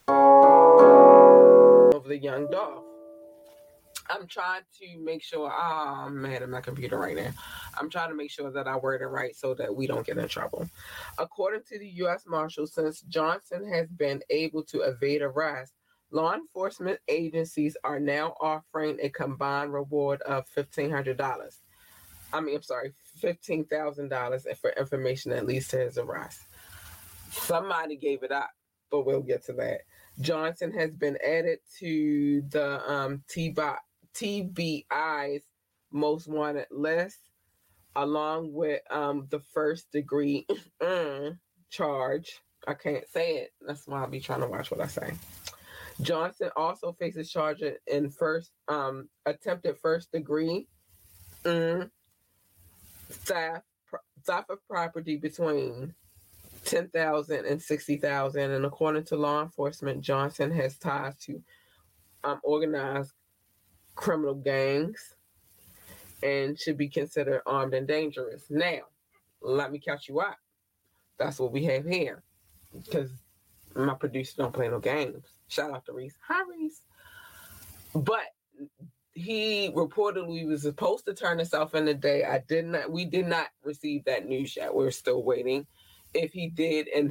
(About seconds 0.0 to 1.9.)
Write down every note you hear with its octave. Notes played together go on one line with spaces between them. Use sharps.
C#3 C#4
E3 D4 E4
B2 G#3 C#4 E4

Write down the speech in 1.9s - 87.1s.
over the young Dolph. I'm trying to make sure. Oh, I'm at my computer right now. I'm trying to make sure that I word it right so that we don't get in trouble. According to the U.S. Marshal, since Johnson has been able to evade arrest, law enforcement agencies are now offering a combined reward of $1,500. I mean, I'm sorry, $15,000 for information that leads to his arrest. Somebody gave it up, but we'll get to that. Johnson has been added to the um, TBI's most wanted list, along with um, the first degree mm, charge. I can't say it. That's why I'll be trying to watch what I say. Johnson also faces charges in first um, attempted first degree mm, theft, theft of property between 10,000 and 60,000. And according to law enforcement, Johnson has ties to um, organized criminal gangs and should be considered armed and dangerous. Now, let me catch you up. That's what we have here. Because my producer don't play no games. Shout out to Reese. Hi, Reese. But he reportedly was supposed to turn himself in today. I did not. We did not receive that news yet. We're still waiting if he did in